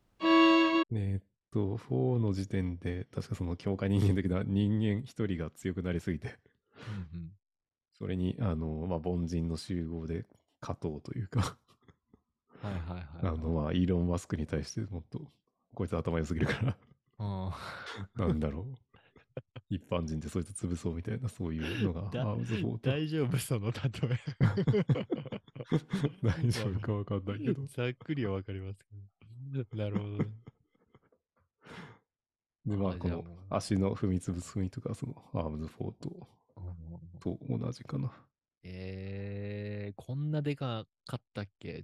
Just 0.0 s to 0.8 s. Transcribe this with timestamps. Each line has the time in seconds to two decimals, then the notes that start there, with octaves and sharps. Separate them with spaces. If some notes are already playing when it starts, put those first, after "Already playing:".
0.22 E4 C#5